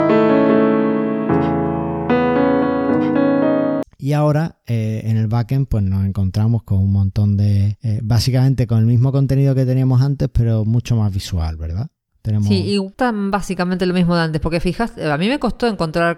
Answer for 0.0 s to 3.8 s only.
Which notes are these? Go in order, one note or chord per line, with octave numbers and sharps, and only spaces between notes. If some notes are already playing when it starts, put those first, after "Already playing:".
Already playing: G#2 D#3 D#4 E4
A3
C#4
A3
E2 C#3 E3
B3
C#4
C#4
G#2 D#3 B3
C#4
D#4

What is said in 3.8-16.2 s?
Y ahora eh, en el backend pues nos encontramos con un montón de... eh, básicamente con el mismo contenido que teníamos antes, pero mucho más visual, ¿verdad? Tenemos... Sí, y gustan básicamente lo mismo de antes, porque fijas, a mí me costó encontrar